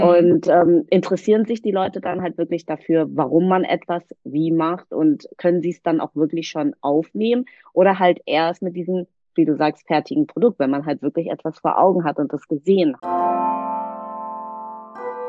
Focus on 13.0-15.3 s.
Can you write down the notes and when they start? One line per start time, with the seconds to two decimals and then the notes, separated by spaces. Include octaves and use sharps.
13.02 A2 F3 A3 C4
13.18 G3 A4
14.95 G4 B4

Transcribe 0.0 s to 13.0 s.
Und ähm, interessieren sich die Leute dann halt wirklich dafür, warum man etwas wie macht und können sie es dann auch wirklich schon aufnehmen oder halt erst mit diesem, wie du sagst, fertigen Produkt, wenn man halt wirklich etwas vor Augen hat und das gesehen